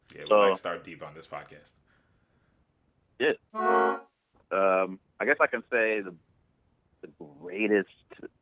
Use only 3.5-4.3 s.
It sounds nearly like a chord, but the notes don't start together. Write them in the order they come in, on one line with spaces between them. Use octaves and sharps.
A3 F#4 A#3 C#4